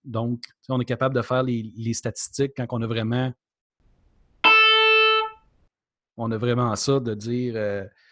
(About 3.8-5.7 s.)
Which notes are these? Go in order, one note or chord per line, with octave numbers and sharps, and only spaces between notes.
A4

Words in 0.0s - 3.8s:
Donc, on est capable de faire les, statistiques quand on a vraiment,